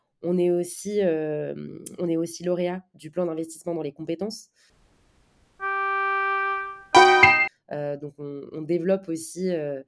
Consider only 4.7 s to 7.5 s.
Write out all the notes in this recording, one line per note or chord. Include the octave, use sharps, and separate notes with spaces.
G4
D#4 F#4 G5 B5
C7 E7